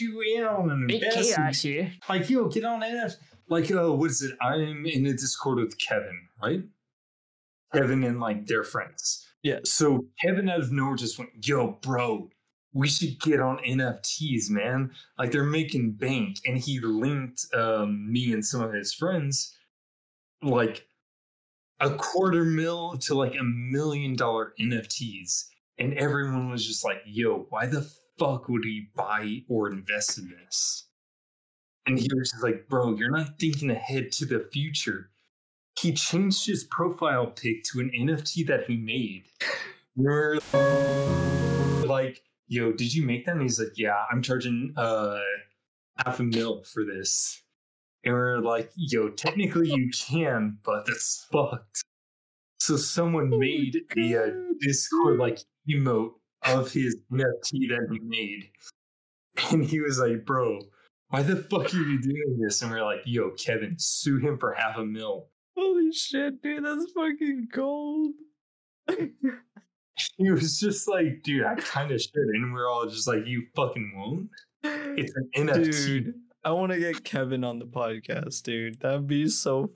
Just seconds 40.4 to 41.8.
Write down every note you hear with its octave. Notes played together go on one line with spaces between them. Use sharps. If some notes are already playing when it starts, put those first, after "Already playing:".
C#3 C#5
C#3
C#3
F2
C#3
A#3
C#3